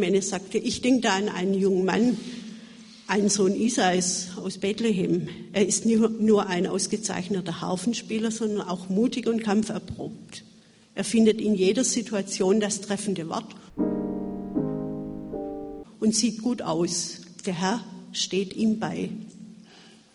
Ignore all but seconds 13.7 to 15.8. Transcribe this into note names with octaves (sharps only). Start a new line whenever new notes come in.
D3 G3 A#3 D#4 G#4
D#3 G#3 C4 D#4
A3 D4 G4